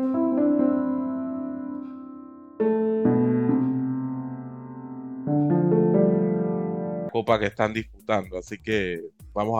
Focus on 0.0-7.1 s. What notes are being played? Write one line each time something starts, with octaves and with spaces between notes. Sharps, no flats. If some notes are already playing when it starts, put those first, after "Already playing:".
Already playing: C4
E4
C4
D4
C4
A3
B2
C3
D3
F3
A3
G3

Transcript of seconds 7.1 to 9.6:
copa que están disputando. Así que Vamos